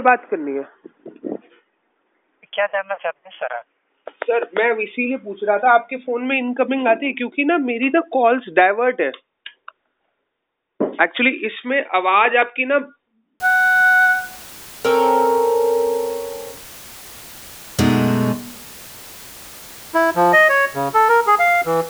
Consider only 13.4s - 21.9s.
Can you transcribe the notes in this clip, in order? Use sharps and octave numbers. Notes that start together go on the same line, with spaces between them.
F#5
C4 C#4 A4 A#4
F#2 B2 G#3 A3 D4 D#4
E4
F3
D#5
C#5
C#3
A4
A#4
G#4
F5
E3